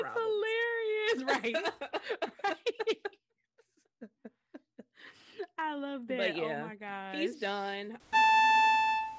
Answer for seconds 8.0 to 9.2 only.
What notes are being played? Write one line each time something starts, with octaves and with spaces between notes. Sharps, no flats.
A5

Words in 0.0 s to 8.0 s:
That's hilarious, right? right. I love that. But oh yeah, oh my god, he's done.